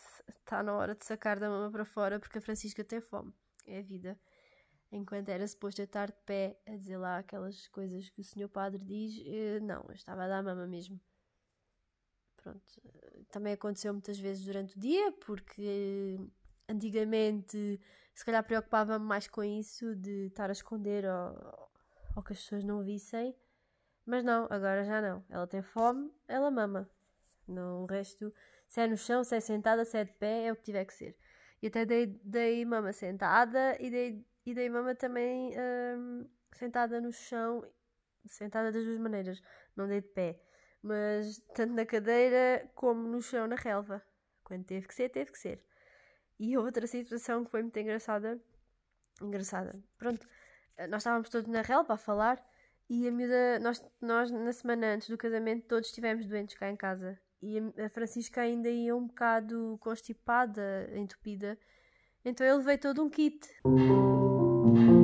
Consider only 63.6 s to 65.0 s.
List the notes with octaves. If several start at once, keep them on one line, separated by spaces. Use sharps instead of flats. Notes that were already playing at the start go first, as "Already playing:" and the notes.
C3
G3
G3
F4
A#2
F3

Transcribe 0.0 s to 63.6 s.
está na hora de sacar da mama para fora porque a Francisca tem fome. É a vida. Enquanto era suposto eu estar de pé a dizer lá aquelas coisas que o senhor padre diz, eh, não, eu estava a dar mama mesmo. Pronto. Também aconteceu muitas vezes durante o dia, porque antigamente se calhar preocupava-me mais com isso de estar a esconder ou, ou que as pessoas não vissem. Mas não, agora já não. Ela tem fome, ela mama. No resto, se é no chão, se é sentada, se é de pé, é o que tiver que ser. E até dei, dei mama sentada e dei, e dei mama também hum, sentada no chão, sentada das duas maneiras, não dei de pé. Mas tanto na cadeira como no chão, na relva. Quando teve que ser, teve que ser. E outra situação que foi muito engraçada. Engraçada. Pronto, nós estávamos todos na relva a falar e a miúda, nós, nós na semana antes do casamento todos estivemos doentes cá em casa e a Francisca ainda ia um bocado constipada, entupida. Então eu levei todo um kit.